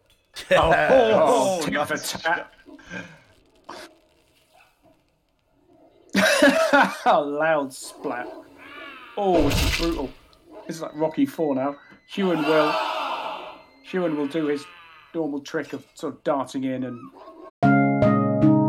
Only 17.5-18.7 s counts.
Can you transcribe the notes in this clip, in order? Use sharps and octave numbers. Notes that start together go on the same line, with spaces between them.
C#3 G#3 C#4 F5
A#2 G#3 C#4 D#5
C#3 G#3 D#4